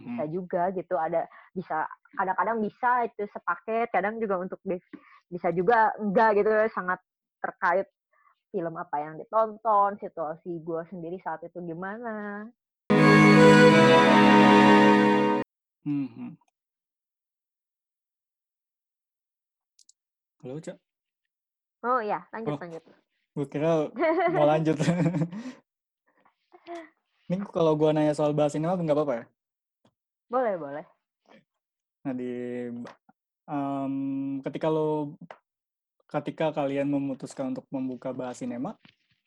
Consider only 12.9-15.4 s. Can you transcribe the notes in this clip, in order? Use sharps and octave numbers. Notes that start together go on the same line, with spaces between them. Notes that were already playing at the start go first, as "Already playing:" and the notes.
Already playing: D#3 G#3 B3
C#5
B4
C#3 G#3 B3 E4
D#4